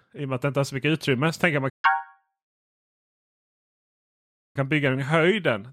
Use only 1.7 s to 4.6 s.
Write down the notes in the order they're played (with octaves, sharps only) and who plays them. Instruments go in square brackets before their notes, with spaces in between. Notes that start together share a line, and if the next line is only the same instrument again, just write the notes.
[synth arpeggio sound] G5 A#5 C#6 F6 F#6 G#6